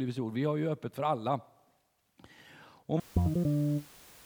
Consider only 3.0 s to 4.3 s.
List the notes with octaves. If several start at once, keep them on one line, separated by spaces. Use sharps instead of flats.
F2
D#3
F3
D3